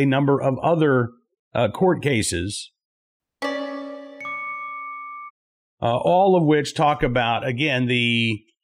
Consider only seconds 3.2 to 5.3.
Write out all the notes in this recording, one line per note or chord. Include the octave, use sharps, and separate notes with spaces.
C#4 D5
D6 C#7